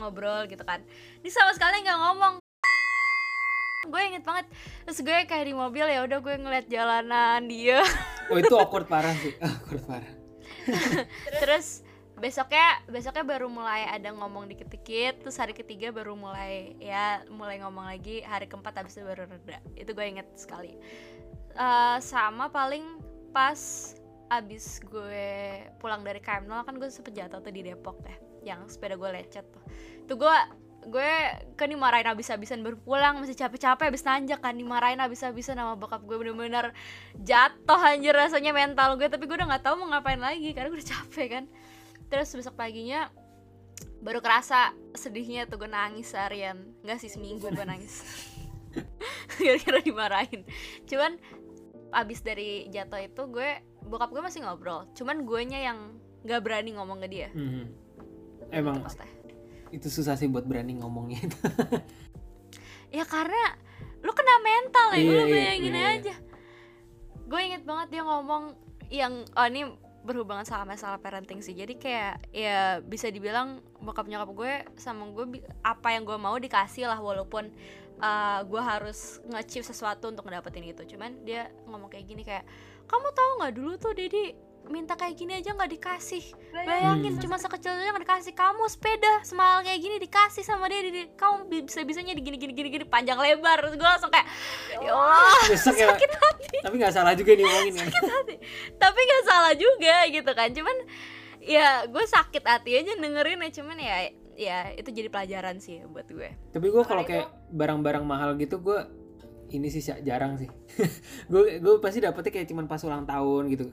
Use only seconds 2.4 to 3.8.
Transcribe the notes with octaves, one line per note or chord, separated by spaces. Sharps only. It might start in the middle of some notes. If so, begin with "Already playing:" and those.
C#6 B6 C7